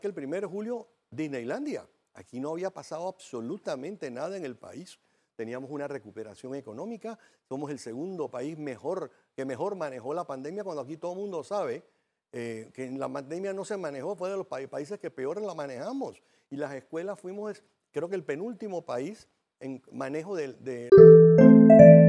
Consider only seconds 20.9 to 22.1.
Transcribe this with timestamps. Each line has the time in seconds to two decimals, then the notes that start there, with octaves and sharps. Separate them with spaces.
20.92 G4
20.97 E3 A4
21.38 A3 C4 C5
21.70 E5
21.79 E3 D5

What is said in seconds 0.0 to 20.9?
que el primero de julio, Disneylandia. Aquí no había pasado absolutamente nada en el país. Teníamos una recuperación económica, somos el segundo país mejor que mejor manejó la pandemia cuando aquí todo el mundo sabe eh, que la pandemia no se manejó, fue de los países que peor la manejamos. Y las escuelas fuimos, creo que el penúltimo país en manejo de,